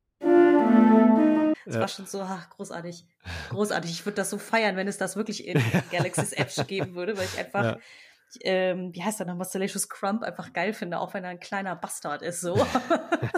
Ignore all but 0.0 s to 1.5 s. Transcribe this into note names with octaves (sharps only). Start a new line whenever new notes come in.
D4 F4
A3 B3
D#4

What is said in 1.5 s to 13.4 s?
Das ja. war schon so, ach, großartig. Großartig. Ich würde das so feiern, wenn es das wirklich in Galaxy's Edge geben würde, weil ich einfach, ja. ähm, wie heißt er nochmal, Salacious Crump einfach geil finde, auch wenn er ein kleiner Bastard ist, so.